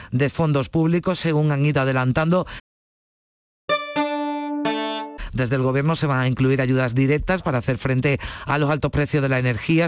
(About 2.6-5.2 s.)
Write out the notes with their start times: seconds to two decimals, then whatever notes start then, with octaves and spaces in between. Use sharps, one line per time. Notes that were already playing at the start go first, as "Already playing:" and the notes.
3.69 D5
3.96 D4
4.65 A3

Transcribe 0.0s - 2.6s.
de fondos públicos, según han ido adelantando.